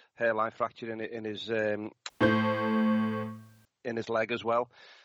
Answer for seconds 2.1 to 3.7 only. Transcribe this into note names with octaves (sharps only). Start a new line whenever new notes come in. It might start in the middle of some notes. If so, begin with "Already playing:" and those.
A2 A3 C5 G6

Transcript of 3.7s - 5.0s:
in his leg as well.